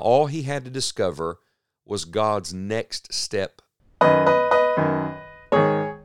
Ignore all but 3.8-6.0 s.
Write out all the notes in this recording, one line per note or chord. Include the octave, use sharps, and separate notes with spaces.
F#2 D#3 B4 D#5
B4 D#5
B4 D#5
F#2 D#3
G#2 D#3 G#4 C#5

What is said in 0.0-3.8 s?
all he had to discover was God's next step